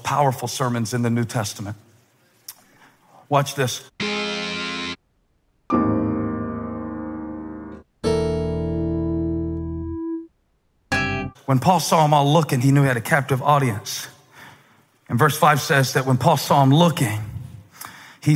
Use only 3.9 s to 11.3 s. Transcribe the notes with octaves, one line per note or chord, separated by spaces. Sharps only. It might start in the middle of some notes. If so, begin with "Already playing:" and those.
F2 G#3 F4 G#4
A1 D#2 G#2 C4 D6
E1 E3 A#3 D4 E4 A4 A#4 D5
F#1 G2 C3 G4 E5 G#5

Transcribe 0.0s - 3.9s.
powerful sermons in the New Testament. Watch this.